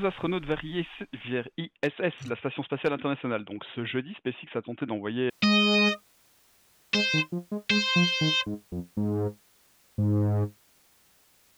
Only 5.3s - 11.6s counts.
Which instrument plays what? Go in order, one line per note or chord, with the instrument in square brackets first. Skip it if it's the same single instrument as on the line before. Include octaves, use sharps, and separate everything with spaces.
[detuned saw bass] G#3 [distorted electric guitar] D#5
[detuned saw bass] G#3 [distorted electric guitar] C5
[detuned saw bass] D#3
F3
G#3
[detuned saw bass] G#3 [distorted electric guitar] C5
[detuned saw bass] F3
D#3
G#2
F2
G#2
G#2